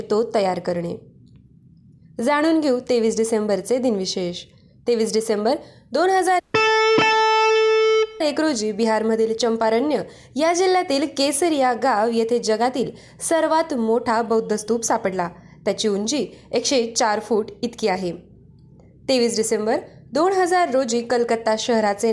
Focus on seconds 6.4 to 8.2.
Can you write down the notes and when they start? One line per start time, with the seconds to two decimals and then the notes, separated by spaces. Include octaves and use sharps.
6.55 A4
6.99 A4 A5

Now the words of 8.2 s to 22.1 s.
एक रोजी बिहारमधील चंपारण्य या जिल्ह्यातील केसरिया गाव येथे जगातील सर्वात मोठा बौद्ध स्तूप सापडला. त्याची उंची एकशे चार फूट इतकी आहे. तेवीस डिसेंबर दोन हजार रोजी कलकत्ता शहराचे